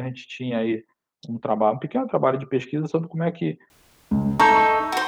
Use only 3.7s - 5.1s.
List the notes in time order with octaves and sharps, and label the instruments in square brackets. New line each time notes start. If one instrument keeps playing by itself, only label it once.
[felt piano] C#2
[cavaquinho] D#4 A4 E5 [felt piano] C#6 G6
[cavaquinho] F#4 C5